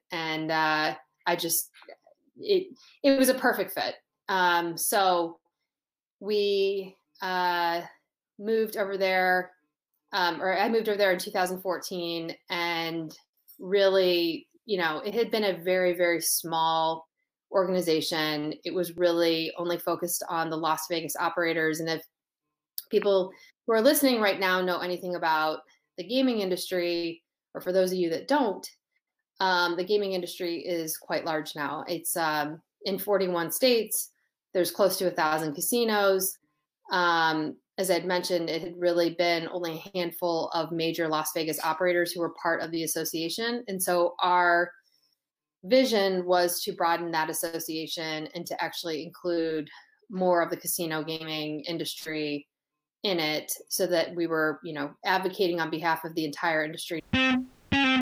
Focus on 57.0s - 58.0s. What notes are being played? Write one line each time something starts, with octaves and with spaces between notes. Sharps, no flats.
C4
C#4
C4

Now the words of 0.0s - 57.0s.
And uh, I just, it, it was a perfect fit. Um, so we uh, moved over there, um, or I moved over there in 2014 and really, you know, it had been a very, very small organization. It was really only focused on the Las Vegas operators. And if people who are listening right now know anything about the gaming industry, or for those of you that don't, um, the gaming industry is quite large now. It's um, in 41 states. There's close to a thousand casinos. Um, as I'd mentioned, it had really been only a handful of major Las Vegas operators who were part of the association. And so our vision was to broaden that association and to actually include more of the casino gaming industry in it so that we were you know advocating on behalf of the entire industry